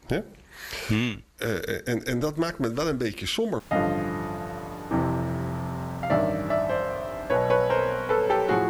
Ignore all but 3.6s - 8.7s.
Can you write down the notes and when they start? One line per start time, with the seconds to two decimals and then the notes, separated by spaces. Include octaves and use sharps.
3.71 A1 G2 D3 F3 D#5 F5
4.91 F1 F2 C3 E3
6.03 F5
6.10 A1 G2 D#3 D5 E5
6.50 D5 E5
6.69 C5 D5
7.30 B1 B2 B4 C#5
7.50 B4 C#5
7.70 A#4 C5
8.09 A4 B4
8.30 G4 A4
8.49 A2 F3 F#4 G#4